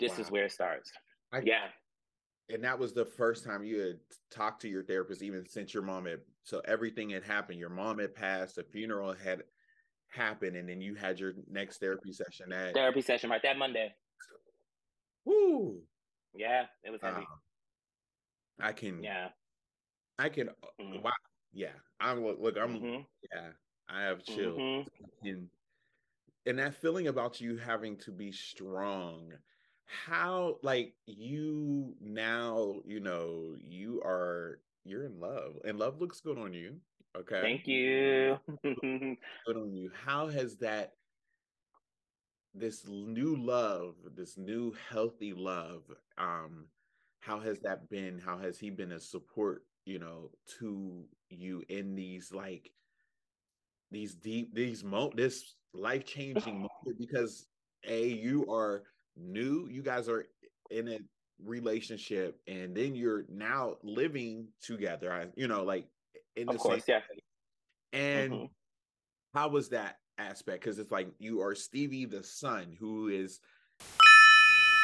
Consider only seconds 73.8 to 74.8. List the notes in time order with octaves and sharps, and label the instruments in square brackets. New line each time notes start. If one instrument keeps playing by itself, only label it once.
[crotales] E6
D#7
A6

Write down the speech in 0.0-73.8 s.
This wow. is where it starts. I, yeah. And that was the first time you had talked to your therapist, even since your mom had. So everything had happened. Your mom had passed. The funeral had happened, and then you had your next therapy session. That therapy session right that Monday. Woo. Yeah, it was heavy. Um, I can. Yeah. I can. Mm-hmm. Wow. Yeah. I'm look. I'm. Mm-hmm. Yeah. I have chills. Mm-hmm. And and that feeling about you having to be strong how like you now you know you are you're in love and love looks good on you okay? Thank you. Good on you. How has that this new love this new healthy love um how has that been? How has he been a support you know to you in these like these deep these mo this life changing moment because a you are new you guys are in a relationship and then you're now living together I, you know like in of the course same yeah and mm-hmm. how was that aspect because it's like you are stevie the son who is